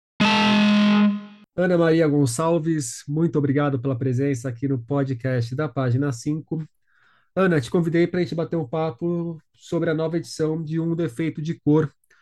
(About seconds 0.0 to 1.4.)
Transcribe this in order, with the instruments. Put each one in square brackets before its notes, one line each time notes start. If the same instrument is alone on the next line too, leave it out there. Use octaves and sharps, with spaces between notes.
[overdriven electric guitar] G#3 A5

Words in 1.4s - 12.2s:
Ana Maria Gonçalves, muito obrigado pela presença aqui no podcast da página 5. Ana, te convidei para a gente bater um papo sobre a nova edição de Um Defeito de Cor,